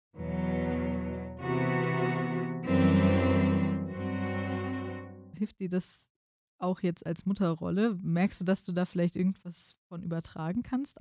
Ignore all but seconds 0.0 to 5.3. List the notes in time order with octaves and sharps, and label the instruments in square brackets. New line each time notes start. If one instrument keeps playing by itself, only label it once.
[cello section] E2 B2 F#3
C3 E3 B3 F#4
F#2 E3 G3 C4
G2 F#3 C4 F#4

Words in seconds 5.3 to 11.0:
hilft dir das auch jetzt als Mutterrolle? Merkst du, dass du da vielleicht irgendwas von übertragen kannst